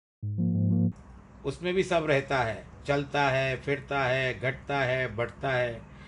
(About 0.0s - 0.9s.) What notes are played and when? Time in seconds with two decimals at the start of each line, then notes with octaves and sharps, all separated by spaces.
0.23 G#2
0.38 F3 A#3
0.55 G#2
0.70 F3 A#3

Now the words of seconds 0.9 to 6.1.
उसमें भी सब रहता है। चलता है, फिरता है, घटता है, बढ़ता है।